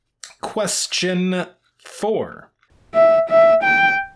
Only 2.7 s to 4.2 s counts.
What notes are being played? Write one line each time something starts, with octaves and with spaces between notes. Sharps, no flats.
E5
E5
G5